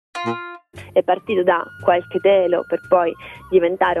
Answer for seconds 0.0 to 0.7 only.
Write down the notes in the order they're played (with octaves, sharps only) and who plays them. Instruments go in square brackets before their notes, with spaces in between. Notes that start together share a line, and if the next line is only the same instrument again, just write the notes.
[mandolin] F4
[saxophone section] A#2